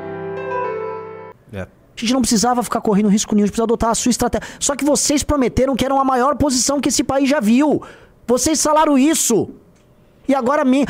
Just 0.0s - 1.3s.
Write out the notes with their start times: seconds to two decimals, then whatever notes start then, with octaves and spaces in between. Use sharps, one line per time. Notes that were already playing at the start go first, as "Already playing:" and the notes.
Already playing: G2 E3 G3 C4 G4
0.37 C5
0.51 B4
0.64 A4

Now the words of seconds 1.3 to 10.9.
É. A gente não precisava ficar correndo risco nenhum, a gente precisava adotar a sua estratégia. Só que vocês prometeram que eram a maior posição que esse país já viu. Vocês falaram isso. E agora me.